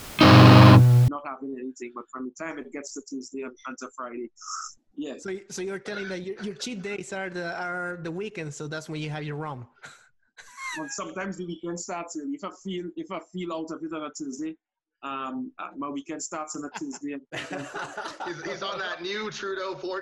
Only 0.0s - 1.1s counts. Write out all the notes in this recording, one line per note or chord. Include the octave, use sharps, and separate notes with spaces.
G2 B2 C4 D#4